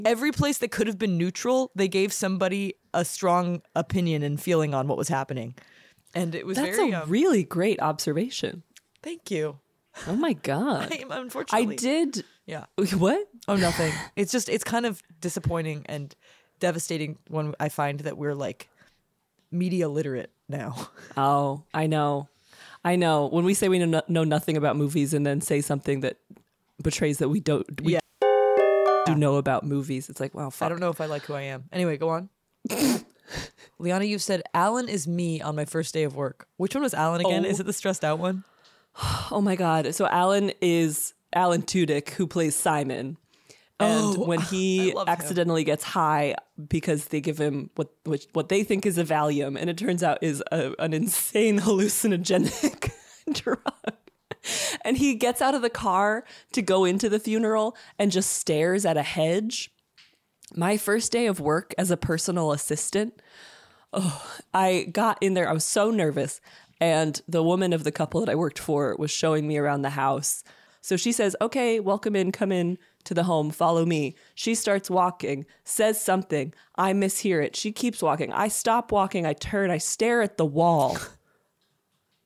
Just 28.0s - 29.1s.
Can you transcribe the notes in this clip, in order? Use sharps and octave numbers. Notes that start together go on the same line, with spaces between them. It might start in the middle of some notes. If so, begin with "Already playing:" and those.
G#4 C5 G5
G4 D5 D#5
F#5 D6